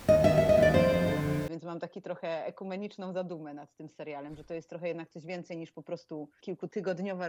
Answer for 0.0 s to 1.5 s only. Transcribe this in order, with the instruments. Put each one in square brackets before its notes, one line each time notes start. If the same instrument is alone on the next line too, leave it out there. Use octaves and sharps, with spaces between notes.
[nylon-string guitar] D#2 D#5
D#3 E5
E5
D#2
D#5
D#2
D5
F2 C5
F2
D3